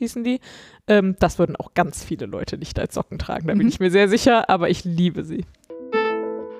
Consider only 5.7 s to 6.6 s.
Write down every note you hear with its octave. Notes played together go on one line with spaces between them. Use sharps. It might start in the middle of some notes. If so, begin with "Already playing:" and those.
Already playing: E4 B4
C4
A3 A4
E4
B4
B4